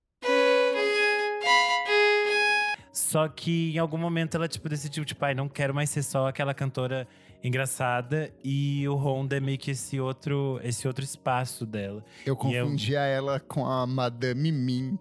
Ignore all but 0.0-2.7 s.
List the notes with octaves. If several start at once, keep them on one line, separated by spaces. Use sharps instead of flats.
C#4 B4
G#4 G#5
F5 B5
G#4
G#5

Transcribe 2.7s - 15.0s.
Só que em algum momento ela, tipo, decidiu, tipo, ai, não quero mais ser só aquela cantora engraçada. E o Honda é meio que esse outro, esse outro espaço dela. Eu eu- confundia ela com a Madame Mim.